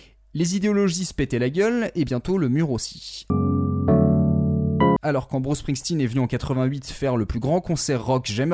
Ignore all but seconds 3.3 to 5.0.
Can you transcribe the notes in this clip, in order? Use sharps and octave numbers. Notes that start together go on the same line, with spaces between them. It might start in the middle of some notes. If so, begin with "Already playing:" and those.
Already playing: F#2 C#3 G#3 B3 D6
F2 D3 F#3 A3
C#3 F3 G#3 B5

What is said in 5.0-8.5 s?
Alors quand Bruce Springsteen est venu en 88 faire le plus grand concert rock jamais